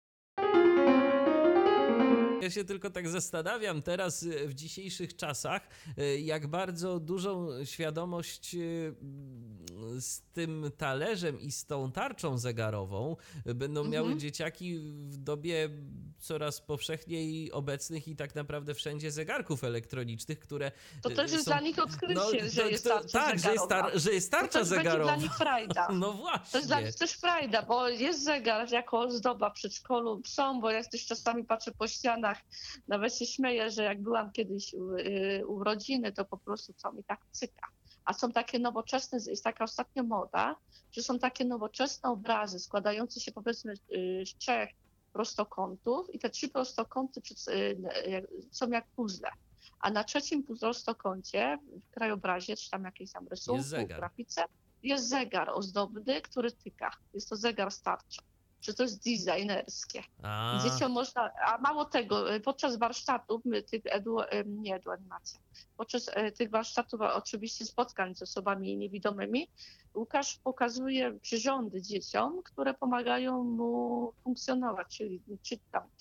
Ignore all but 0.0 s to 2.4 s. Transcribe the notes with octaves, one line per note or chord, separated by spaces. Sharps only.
G4
G#4
F4
F4
C#4
C4
C#4
C#4
D#4
F4
G4
G#4
C#4
A#3
C4
A#3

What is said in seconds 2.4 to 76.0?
ja się tylko tak zastanawiam teraz y, w dzisiejszych czasach, y, jak bardzo dużą świadomość z tym talerzem i z tą tarczą zegarową będą miały mhm. dzieciaki w dobie coraz powszechniej obecnych i tak naprawdę wszędzie zegarków elektronicznych, które To też jest są... dla nich nich odkrycie, no, że, jest tarcza tak, że jest, tar, że jest tarcza to zegarowa. To dla nich frajda. No właśnie. To jest dla nich też frajda, bo jest zegar jako ozdoba przedszkolu. Są, bo ja też czasami patrzę po ścianach, nawet się śmieję, że jak byłam kiedyś u, y, u rodziny, to po prostu co mi tak cyka. A są takie nowoczesne, jest taka ostatnia moda, że są takie nowoczesne obrazy składające się powiedzmy y, z trzech prostokątów i te trzy prostokąty y, są jak puzzle a na trzecim prostokącie w krajobrazie, czy tam jakieś tam rysunku, grafice, jest zegar ozdobny, który tyka. Jest to zegar starczy. Czy to jest designerskie. A. Dzieciom można, a mało tego, podczas warsztatów, tych edu, nie edu animacja, podczas e, tych warsztatów, oczywiście spotkań z osobami niewidomymi, Łukasz pokazuje przyrządy dzieciom, które pomagają mu funkcjonować, czyli czy tam